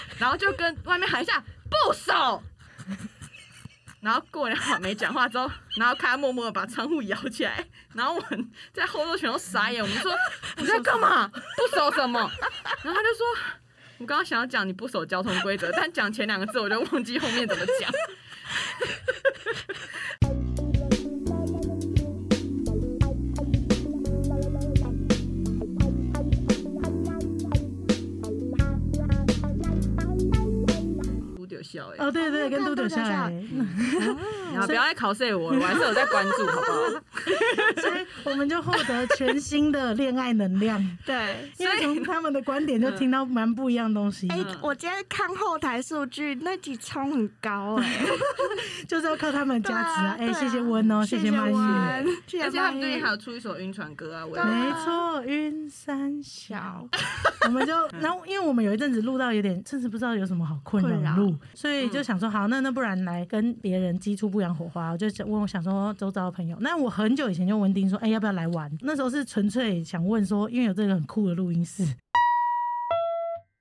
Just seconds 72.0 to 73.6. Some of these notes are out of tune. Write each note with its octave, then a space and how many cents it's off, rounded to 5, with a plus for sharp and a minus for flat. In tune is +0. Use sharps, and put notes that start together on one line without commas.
B5 -45
E5 +35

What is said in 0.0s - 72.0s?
然后就跟外面喊一下不守。然后过两会儿没讲话之后，然后看他默默的把窗户摇起来，然后我们在后座全都傻眼。我们说你在干嘛？不守什么？然后他就说。我刚刚想要讲你不守交通规则，但讲前两个字我就忘记后面怎么讲。笑哎！哦，对对，跟嘟嘟笑哎！你不要再考试我了，我还是有在关注，好不好？所以我们就获得全新的恋爱能量。对，因为从他们的观点就听到蛮不一样的东西。哎，我今天看后台数据，那几冲很高哎，就是要靠他们加持啊！哎，谢谢温哦，谢谢曼玉，而且他们最近还有出一首晕船歌啊，我没错，晕三小。我们就然后，因为我们有一阵子录到有点，甚至不知道有什么好困扰录。所以就想说好，那那不然来跟别人激出不一样火花。我就问我想说周遭的朋友，那我很久以前就问丁说，哎，要不要来玩？那时候是纯粹想问说，因为有这个很酷的录音室，